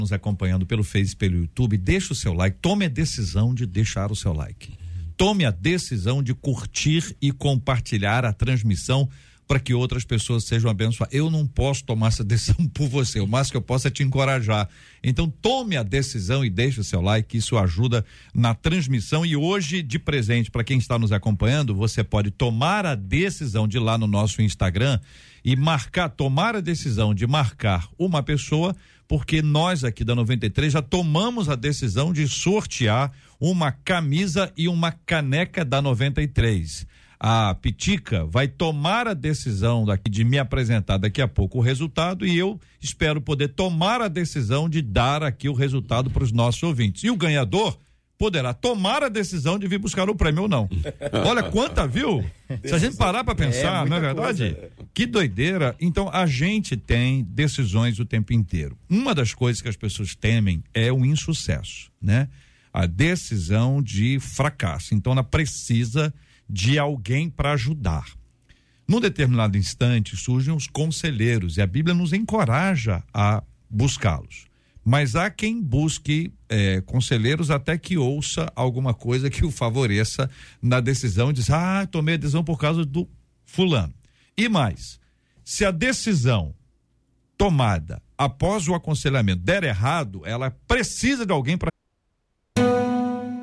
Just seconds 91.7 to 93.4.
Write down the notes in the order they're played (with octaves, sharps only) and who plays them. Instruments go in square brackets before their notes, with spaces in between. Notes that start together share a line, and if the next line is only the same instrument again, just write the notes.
[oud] B3